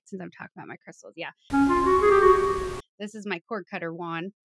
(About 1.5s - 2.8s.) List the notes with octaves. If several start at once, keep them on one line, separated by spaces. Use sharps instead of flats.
C#4
F4
F#4
G#4
G4
F#4